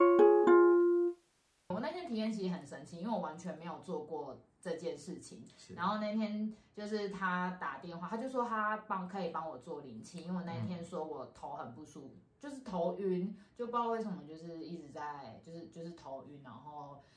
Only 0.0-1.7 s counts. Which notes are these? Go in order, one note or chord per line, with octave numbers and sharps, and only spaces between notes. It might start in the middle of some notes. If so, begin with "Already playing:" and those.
Already playing: F4 C#5
G#4
F4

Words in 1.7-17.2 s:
嗯、我那天体验其实很神奇，因为我完全没有做过这件事情。然后那天就是他打电话，他就说他帮可以帮我做灵气，因为我那天说我头很不舒服，嗯、就是头晕，就不知道为什么，就是一直在就是就是头晕，然后